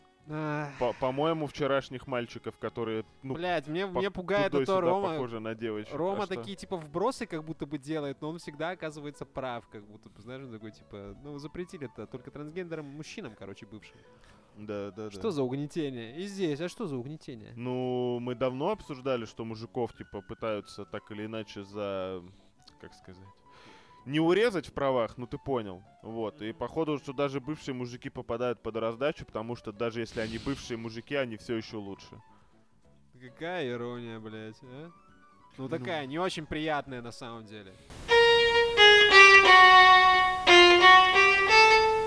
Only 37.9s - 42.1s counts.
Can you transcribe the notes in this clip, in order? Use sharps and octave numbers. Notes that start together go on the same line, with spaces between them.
A#4
G#4
G4
F#4
F4
F#4
G4
A4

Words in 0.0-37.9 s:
По- По-моему, вчерашних мальчиков, которые, ну, Блядь, мне, по- мне пугает это Рома. похоже на девочек. Рома А что? такие, типа, вбросы как будто бы делает, но он всегда оказывается прав, как будто бы, знаешь, он такой, типа, ну, запретили это только трансгендерам, мужчинам, короче, бывшим. Да, да, да. Что за угнетение? И здесь, а что за угнетение? Ну, мы давно обсуждали, что мужиков, типа, пытаются так или иначе за... Как сказать? Не урезать в правах, ну ты понял. Вот. И походу, что даже бывшие мужики попадают под раздачу, потому что даже если они бывшие мужики, они все еще лучше. Какая ирония, блядь, а? Ну, такая, не очень приятная на самом деле.